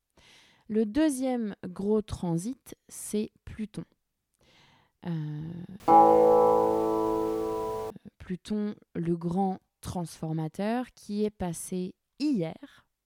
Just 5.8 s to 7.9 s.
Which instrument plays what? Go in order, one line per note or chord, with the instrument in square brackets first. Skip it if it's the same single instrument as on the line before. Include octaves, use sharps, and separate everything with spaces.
[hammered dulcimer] A2 E3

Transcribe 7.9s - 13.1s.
Pluton, le grand transformateur, qui est passé hier,